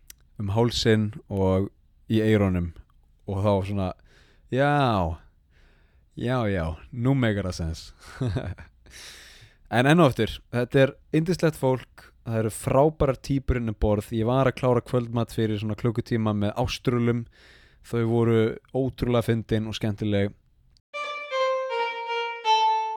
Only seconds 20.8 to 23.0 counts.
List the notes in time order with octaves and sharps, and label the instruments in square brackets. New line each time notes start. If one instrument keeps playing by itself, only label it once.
[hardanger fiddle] D5
C5
A#4
A#4
A4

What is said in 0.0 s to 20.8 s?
um hálsin og í eironum og þá svona já, já, já nú megar það sens. En ennáttur þetta er indislegt fólk það eru frábærar týpur inn um borð. Ég var að klára kvöldmatt fyrir svona klukkutíma með áströlum. Þau voru ótrúlega fyndin og skemmtileg.